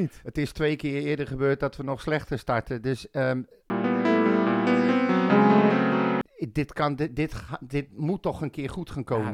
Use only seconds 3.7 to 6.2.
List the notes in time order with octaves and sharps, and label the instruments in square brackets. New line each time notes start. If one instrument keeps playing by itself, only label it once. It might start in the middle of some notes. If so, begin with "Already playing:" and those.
Already playing: [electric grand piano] A#2 G3 E4
B3
[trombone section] A3 [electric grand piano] E4
[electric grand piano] G3
A#2
B3
C4
F#3
[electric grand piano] C#3 [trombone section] G#3
[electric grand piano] A3
C4
F#3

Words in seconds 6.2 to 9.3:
dit, kan, dit, dit, moet toch een keer goed gaan komen.